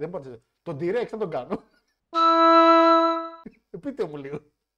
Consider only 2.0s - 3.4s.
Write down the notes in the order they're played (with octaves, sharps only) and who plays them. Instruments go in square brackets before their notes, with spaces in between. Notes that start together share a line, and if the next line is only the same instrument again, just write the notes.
[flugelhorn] E4 [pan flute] E6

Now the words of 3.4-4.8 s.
Πείτε μου λίγο.